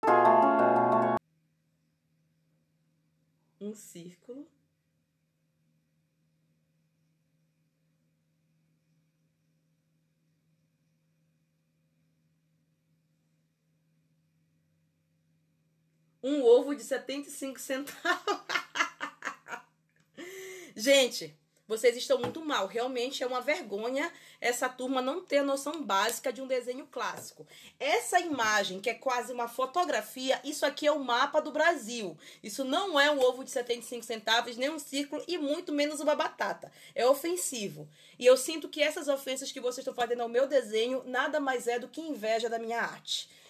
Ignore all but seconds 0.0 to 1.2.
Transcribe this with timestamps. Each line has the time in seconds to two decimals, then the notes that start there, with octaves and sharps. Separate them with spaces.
0.03 B2 F4 G#4 A4
0.25 A3
0.42 C#4
0.59 B2
0.76 B2
0.92 A3
1.02 C#5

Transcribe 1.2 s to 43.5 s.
Um círculo. Um ovo de 75 centavos. Gente, vocês estão muito mal. Realmente é uma vergonha essa turma não ter a noção básica de um desenho clássico. Essa imagem, que é quase uma fotografia, isso aqui é o mapa do Brasil. Isso não é um ovo de 75 centavos, nem um círculo e muito menos uma batata. É ofensivo. E eu sinto que essas ofensas que vocês estão fazendo ao meu desenho nada mais é do que inveja da minha arte.